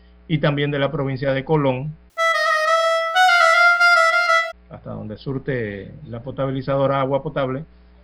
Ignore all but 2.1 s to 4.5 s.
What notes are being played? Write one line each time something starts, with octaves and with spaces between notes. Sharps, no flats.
E5
D#5
E5
D#5
E5
F#5
F5
E5
F5
F5
E5
F5
E5